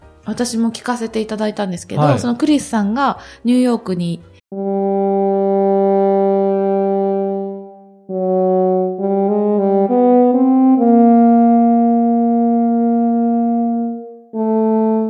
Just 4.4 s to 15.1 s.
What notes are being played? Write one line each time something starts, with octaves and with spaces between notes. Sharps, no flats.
G3
F#3
G3
G#3
G3
B3
C4
A#3
A3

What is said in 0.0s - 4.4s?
私も聞かせていただいたんですけど、はい。そのクリスさんがニューヨークに